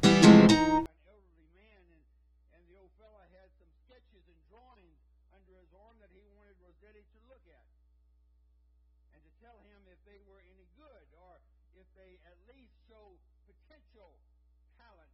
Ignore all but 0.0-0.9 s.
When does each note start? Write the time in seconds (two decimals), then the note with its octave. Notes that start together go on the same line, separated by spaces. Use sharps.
0.03 E3 G3 B3 E4
0.22 C3 E3 F3 G#3 A3
0.49 D#4 A#5